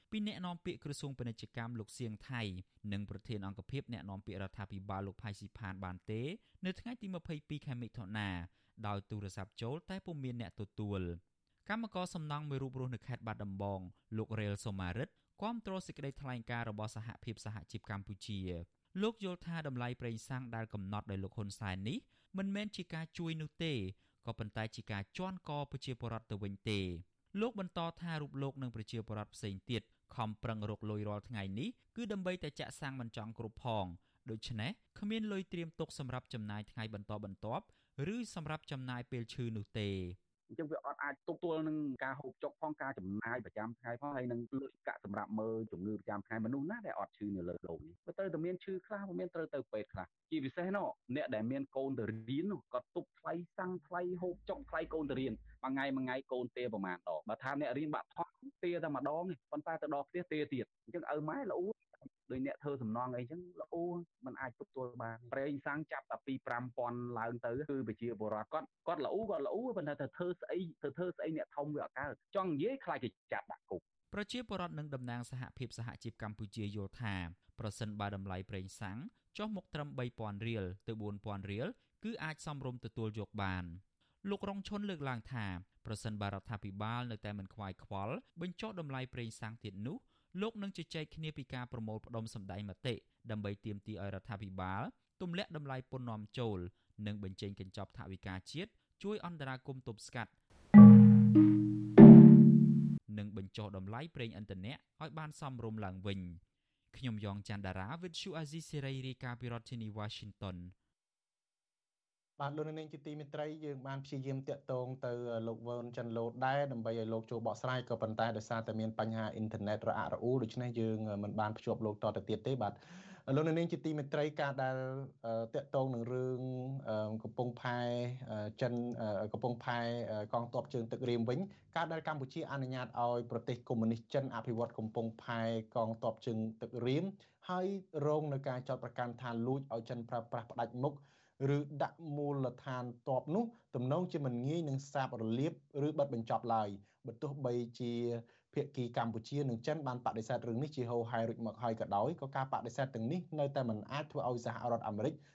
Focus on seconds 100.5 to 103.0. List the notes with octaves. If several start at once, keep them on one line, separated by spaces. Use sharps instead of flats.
A#2 D#3 G#3
D#4
D3 F#3 A3 A#3 E4 G4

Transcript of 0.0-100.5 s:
ពីអ្នកនាំពាក្យក្រសួងពាណិជ្ជកម្មលោកសៀងថៃនិងប្រធានអង្គភិបអ្នកនាំពាក្យរដ្ឋាភិបាលលោកផៃស៊ីផានបានទេ នៅថ្ងៃទី22ខែមិថុនា ដោយទូរស័ព្ទចូលតែពុំមានអ្នកទទួលកម្មករសំណង់មួយរូបរស់នៅខេត្តបាត់ដំបងលោករ៉េលសូម៉ារិតគាំទ្រសេចក្តីថ្លែងការណ៍របស់សហភាពសហជីពកម្ពុជាលោកយល់ថាតម្លៃប្រេងសាំងដែលកំណត់ដោយលោកហ៊ុនសែននេះមិនមែនជាការជួយនោះទេក៏ប៉ុន្តែជាការជន់កប្រជាពលរដ្ឋទៅវិញទេលោកបន្តថារូបលោកនិងប្រជាពលរដ្ឋផ្សេងទៀតខំប្រឹងរកលុយរាល់ថ្ងៃនេះគឺដើម្បីតែចាក់សាំងមិនចង់គ្រប់ផងដូច្នេះគ្មានលុយត្រៀមទុកសម្រាប់ចំណាយថ្ងៃបន្តបន្ទាប់ឬសម្រាប់ចំណាយពេលឈឺនោះទេអញ្ចឹងវាអត់អាចទប់ទល់នឹងការហូបចុកផងការចំណាយប្រចាំថ្ងៃផងហើយនឹងលុយកាក់សម្រាប់មើលជំងឺប្រចាំថ្ងៃមនុស្សណាដែលអត់ឈឺនៅលើโลกនេះវាត្រូវតែមានឈឺខ្លះវាមានត្រូវទៅពេទ្យខ្លះជាពិសេសនោះអ្នកដែលមានកូនទៅរៀននោះគាត់ទប់ថ្លៃសាំងថ្លៃហូបចុកថ្លៃកូនទៅរៀនមួយថ្ងៃមួយថ្ងៃកូនទេប្រហែលដងបើថាអ្នករៀនបាក់ថោះទេតែម្ដងប៉ុន្តែទៅដល់ផ្ទះទេទៀតអញ្ចឹងឪម៉ែល្អដោយអ្នកធ្វើសំណងអីចឹងល្អมันអាចទទួលបានប្រេងសាំងចាប់តែពី 5000ឡើងទៅគឺប្រជាពលរដ្ឋគាត់គាត់ល្អគាត់ល្អប៉ុន្តែទៅធ្វើស្អីទៅធ្វើស្អីអ្នកធំវាអត់កើតចង់និយាយខ្លាចគេចាប់ដាក់គុក ប្រជាពលរដ្ឋនិងតំណាងសហភាពសហជីពកម្ពុជាយល់ថាប្រសិនបើតម្លៃប្រេងសាំង ចុះមកត្រឹម3000រៀលទៅ4000រៀល គឺអាចសំរុំទទួលយកបានលោករងឈុនលើកឡើងថាប្រសិនបើរដ្ឋាភិបាលនៅតែមិនខ្វាយខ្វល់បញ្ចុះតម្លៃប្រេងសាំងទៀតនោះលោកនឹងជជែកគ្នាពីការប្រមូលផ្ដុំសម្ដែងមតិដើម្បីទាមទារឲ្យរដ្ឋាភិបាលទម្លាក់តម្លៃពន្ធនាំចូលនិងបញ្ចេញកញ្ចប់ថវិកាជាតិជួយអន្តរាគមន៍ទប់ស្កាត់